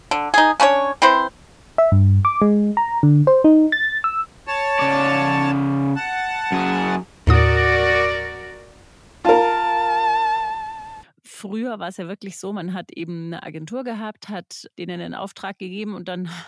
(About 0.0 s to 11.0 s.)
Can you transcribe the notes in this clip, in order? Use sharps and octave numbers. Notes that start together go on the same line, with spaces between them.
D3
D#4 G#4
C#4 D4 B4 C#5
C4 E4 B4 C5
E5
G2
D6
G#3
A#5
D3
C5
D#4
A6
E6
C#5 A5
C#3 D5
F#5 A5
F#2 G#4
D#2 A2 F#4 A#4 D5 D#6
F4 A#4 A5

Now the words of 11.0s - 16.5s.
früher war es ja wirklich so, man hat eben eine Agentur gehabt, hat denen einen Auftrag gegeben und dann